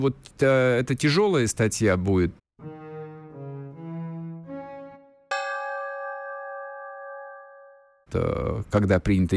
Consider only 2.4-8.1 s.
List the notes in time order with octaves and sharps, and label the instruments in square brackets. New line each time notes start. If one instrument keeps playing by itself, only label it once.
[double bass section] D#3
C#3
E3
C#4
[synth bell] C#5 G5 G#5 D6 G6 G#6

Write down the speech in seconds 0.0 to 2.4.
вот, э, это тяжелая статья будет,